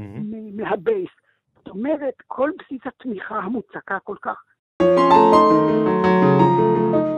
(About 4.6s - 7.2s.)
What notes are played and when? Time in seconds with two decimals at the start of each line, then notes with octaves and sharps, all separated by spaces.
4.80 F3 C#5
4.97 C#4 C6
5.10 A5
5.14 A3 A#5
5.32 D#4 C6
5.50 D#3
5.68 A3
5.86 F#3
6.04 F#3
6.22 C#3
6.39 F3 A#5
6.58 A3
6.75 A3
6.93 D#4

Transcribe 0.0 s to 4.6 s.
מהבייס. זאת אומרת, כל בסיס התמיכה המוצקה כל כך